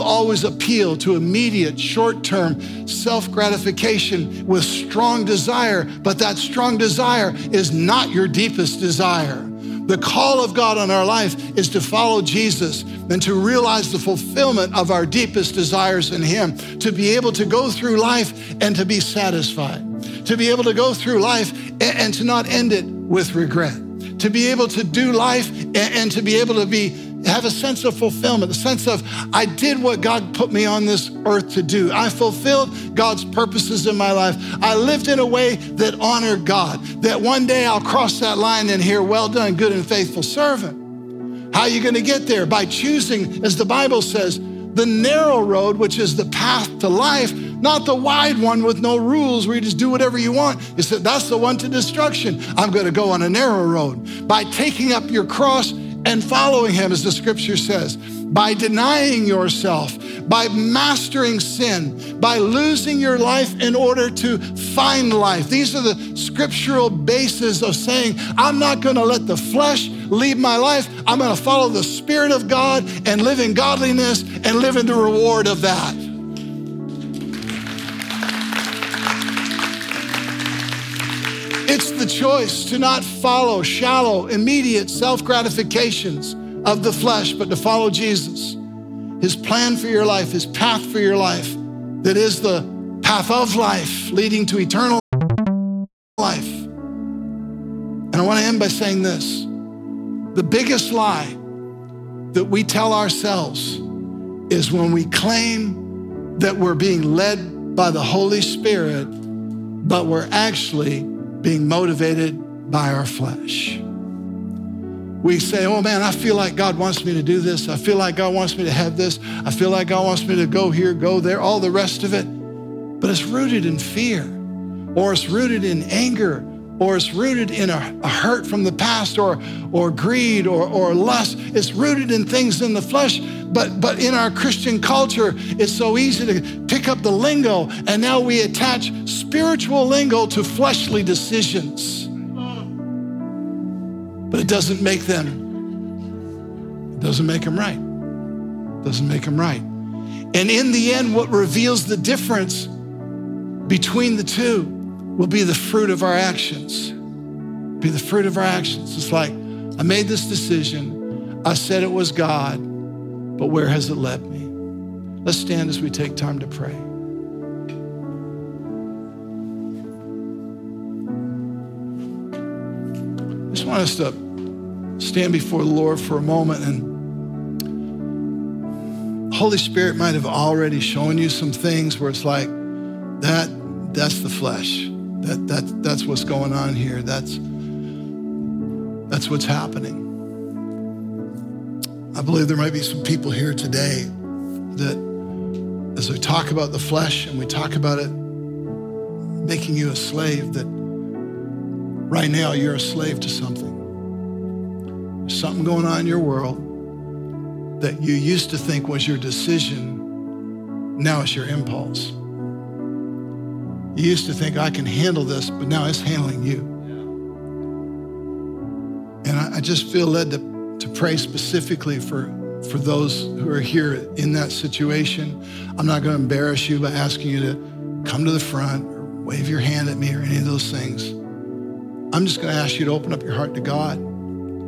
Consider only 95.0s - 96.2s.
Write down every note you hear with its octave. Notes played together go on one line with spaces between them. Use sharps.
C3
E3
A#2
A3
G3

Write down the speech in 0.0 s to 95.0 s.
always appeal to immediate, short term self gratification with strong desire, but that strong desire is not your deepest desire. The call of God on our life is to follow Jesus and to realize the fulfillment of our deepest desires in Him, to be able to go through life and to be satisfied, to be able to go through life and to not end it with regret, to be able to do life and to be able to be have a sense of fulfillment, a sense of, I did what God put me on this earth to do. I fulfilled God's purposes in my life. I lived in a way that honored God, that one day I'll cross that line and hear, Well done, good and faithful servant. How are you going to get there? By choosing, as the Bible says, the narrow road, which is the path to life, not the wide one with no rules where you just do whatever you want. You said, That's the one to destruction. I'm going to go on a narrow road. By taking up your cross and following him, as the scripture says, by denying yourself, by mastering sin, by losing your life in order to find life. These are the scriptural bases of saying, I'm not going to let the flesh lead my life. I'm going to follow the Spirit of God and live in godliness and live in the reward of that. It's the choice to not follow shallow, immediate self gratifications of the flesh, but to follow Jesus, his plan for your life, his path for your life, that is the path of life leading to eternal